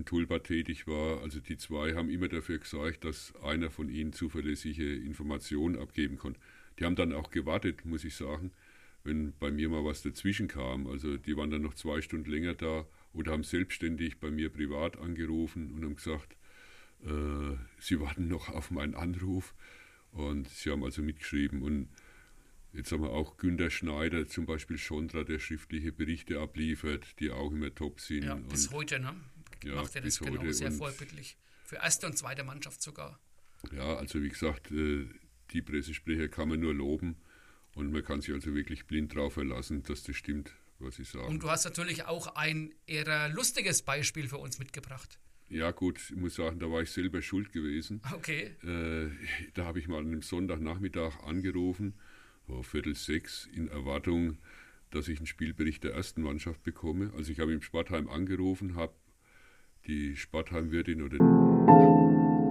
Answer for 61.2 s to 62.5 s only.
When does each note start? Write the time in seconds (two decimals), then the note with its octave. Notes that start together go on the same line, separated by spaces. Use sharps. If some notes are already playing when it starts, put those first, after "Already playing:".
Already playing: E2 C3 F3 A3 C4
61.68 E2 D3 A3 C4 F5 A5